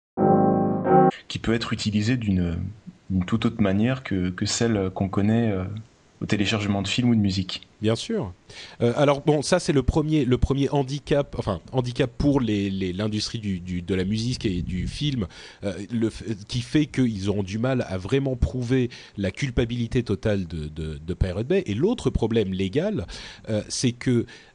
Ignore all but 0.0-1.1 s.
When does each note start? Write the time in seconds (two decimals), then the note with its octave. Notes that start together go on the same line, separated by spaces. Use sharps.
0.17 A#1 G#2 D#3 F#3 C4
0.85 D#3 F#3 C4